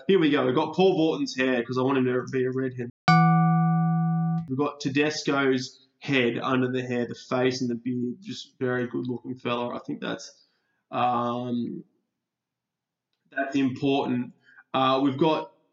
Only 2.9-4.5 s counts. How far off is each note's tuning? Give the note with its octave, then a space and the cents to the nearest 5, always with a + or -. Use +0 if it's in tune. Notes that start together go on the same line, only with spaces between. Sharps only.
E3 +0 F#5 -5 D6 +0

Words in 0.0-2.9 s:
Here we go. We've got Paul Vautin's hair because I want him to be a redhead.